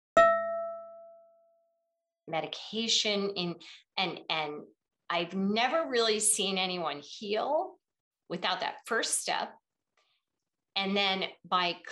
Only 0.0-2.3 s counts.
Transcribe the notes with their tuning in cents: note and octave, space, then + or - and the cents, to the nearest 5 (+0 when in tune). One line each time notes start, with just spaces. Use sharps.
E5 +25 E6 +0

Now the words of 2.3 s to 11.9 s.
medication? In and and I've never really seen anyone heal without that first step and then by